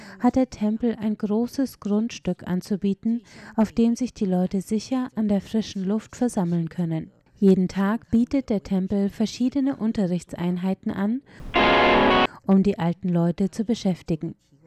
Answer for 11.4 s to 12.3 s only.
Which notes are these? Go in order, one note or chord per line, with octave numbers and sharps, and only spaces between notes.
B2 G#3 C#4 F4
F#4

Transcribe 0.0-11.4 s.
hat der Tempel ein großes Grundstück anzubieten, auf dem sich die Leute sicher an der frischen Luft versammeln können. Jeden Tag bietet der Tempel verschiedene Unterrichtseinheiten an,